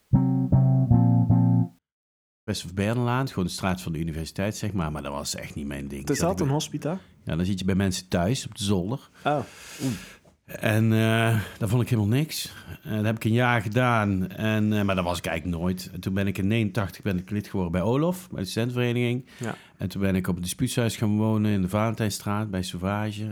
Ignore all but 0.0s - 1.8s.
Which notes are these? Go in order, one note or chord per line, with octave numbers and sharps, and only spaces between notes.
C3 F#3 C4
C3 F#3 C4
A#2 F3 C4
A#2 F3 C4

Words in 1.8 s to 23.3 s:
West Bernlaan, gewoon de straat van de universiteit, zeg maar. Maar dat was echt niet mijn ding. Is dat een hospita? Ja, dan zit je bij mensen thuis op de zolder. Oh. En uh, dat vond ik helemaal niks. Uh, dat heb ik een jaar gedaan, en, uh, maar dat was ik eigenlijk nooit. En toen ben ik in 89 ben ik lid geworden bij Olof, bij de studentenvereniging. Ja. En toen ben ik op het dispuutshuis gaan wonen in de Valentijnstraat bij Sauvage.